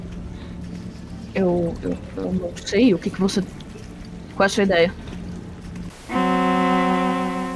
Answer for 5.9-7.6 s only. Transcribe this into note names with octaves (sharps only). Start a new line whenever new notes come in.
F#3 C4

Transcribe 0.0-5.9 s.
Eu, eu, eu não sei. O que, que você. Qual é a sua ideia?